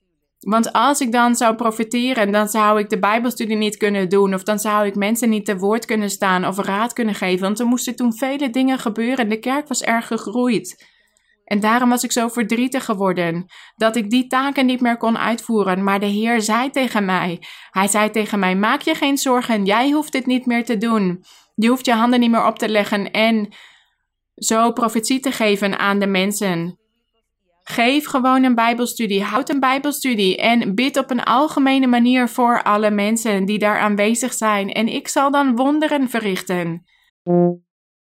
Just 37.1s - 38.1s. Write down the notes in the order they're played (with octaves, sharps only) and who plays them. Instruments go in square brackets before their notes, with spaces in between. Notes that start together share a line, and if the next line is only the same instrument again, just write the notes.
[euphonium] F3